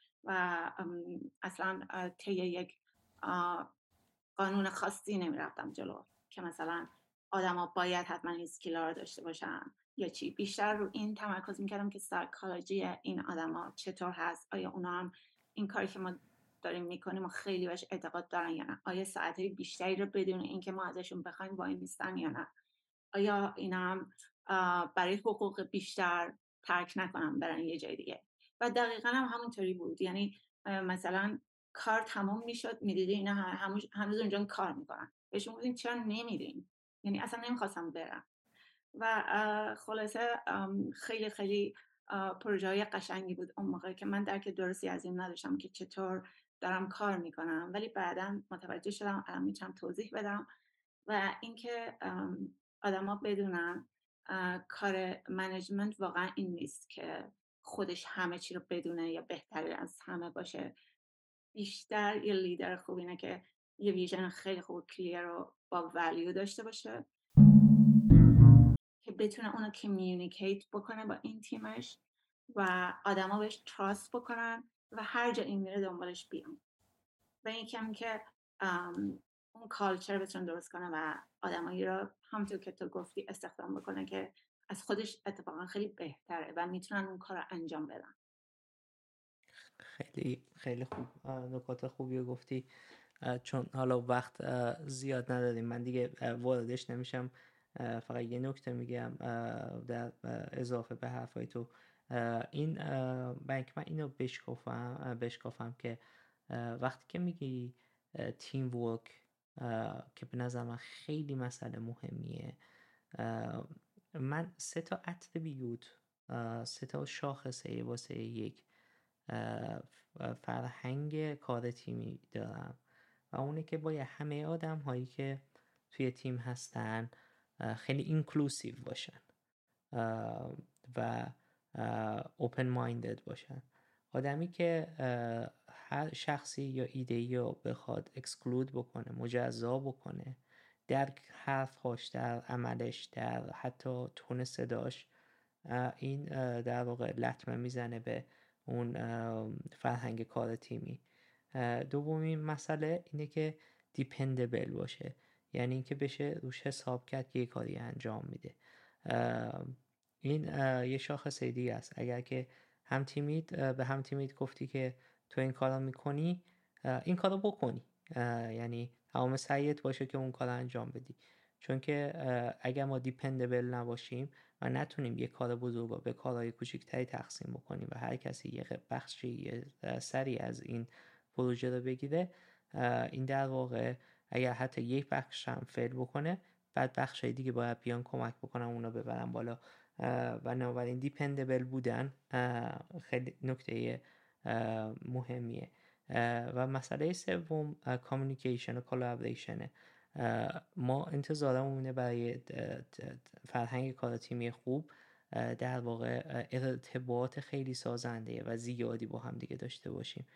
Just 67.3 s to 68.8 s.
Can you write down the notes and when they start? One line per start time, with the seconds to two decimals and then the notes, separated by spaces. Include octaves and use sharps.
67.37 D3 G#3 A3
68.10 G1 A#2 E3 C#4
68.37 C#2 A#2 D3